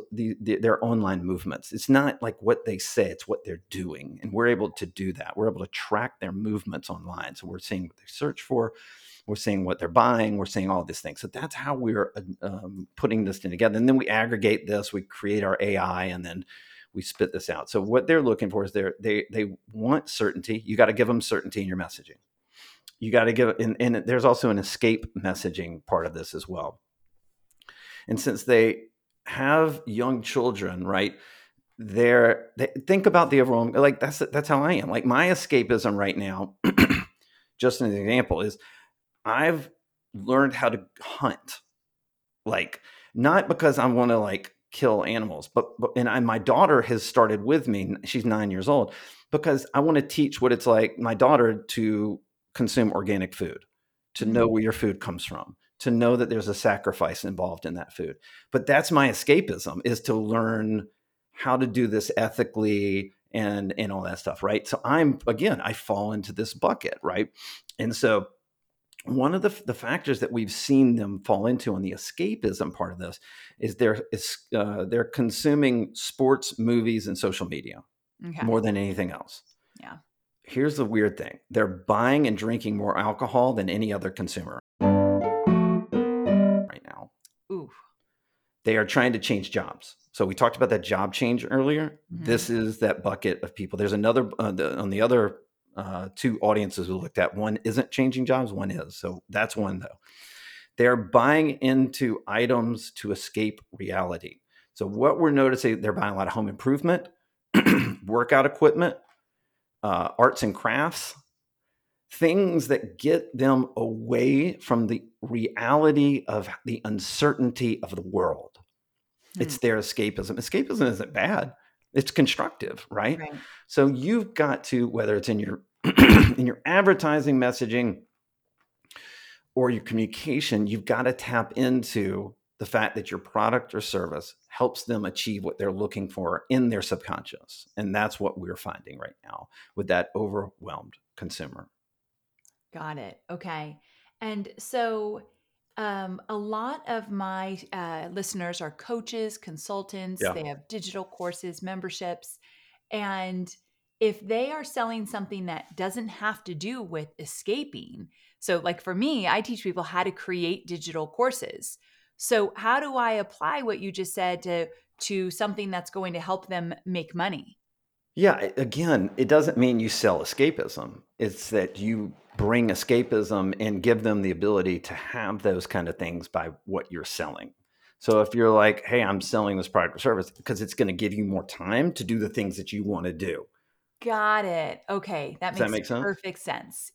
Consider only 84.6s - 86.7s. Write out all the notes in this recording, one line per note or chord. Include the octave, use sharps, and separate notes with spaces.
G2 B3 C#5 D5 A5
A4 F5
F3 A3 F#4
B3 A#4 C5
G3 D5 D#5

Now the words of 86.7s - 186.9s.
right now. Ooh. They are trying to change jobs. So we talked about that job change earlier. Mm-hmm. This is that bucket of people. There's another uh, the, on the other uh, two audiences we looked at. One isn't changing jobs. One is. So that's one though. They're buying into items to escape reality. So what we're noticing, they're buying a lot of home improvement, workout equipment, uh, arts and crafts, things that get them away from the reality of the uncertainty of the world. Hmm. It's their escapism. Escapism isn't bad. It's constructive, right? right? So you've got to, whether it's in your in your advertising messaging, or your communication, you've got to tap into the fact that your product or service helps them achieve what they're looking for in their subconscious. And that's what we're finding right now with that overwhelmed consumer. Got it. Okay. And so um, a lot of my uh, listeners are coaches, consultants, yeah. they have digital courses, memberships. And if they are selling something that doesn't have to do with escaping, so like for me, I teach people how to create digital courses. So how do I apply what you just said to to something that's going to help them make money? Yeah, again, it doesn't mean you sell escapism. It's that you bring escapism and give them the ability to have those kind of things by what you're selling. So if you're like, hey, I'm selling this product or service because it's going to give you more time to do the things that you want to do. Got it. Okay. That Does makes that make sense? perfect sense.